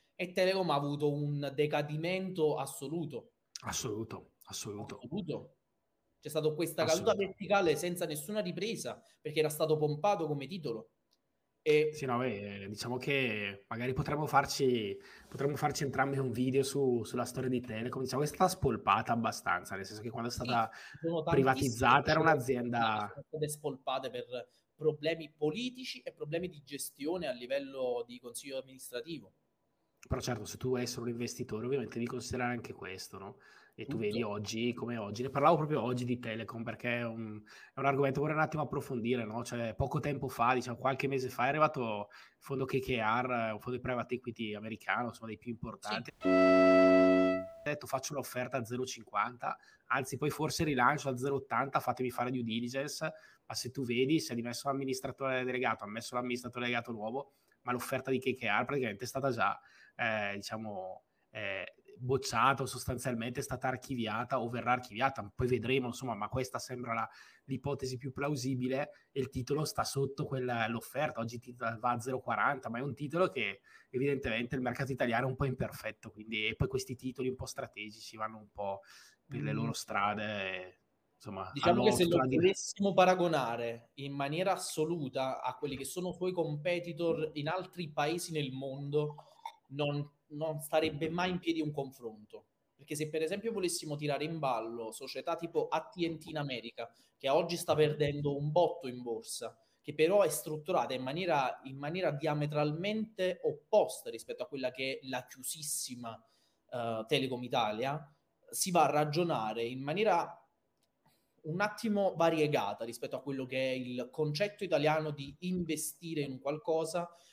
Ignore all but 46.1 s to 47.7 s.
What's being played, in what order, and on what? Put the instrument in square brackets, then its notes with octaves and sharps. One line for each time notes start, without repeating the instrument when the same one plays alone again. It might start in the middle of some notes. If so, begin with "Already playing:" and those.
[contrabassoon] F#2 [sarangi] E5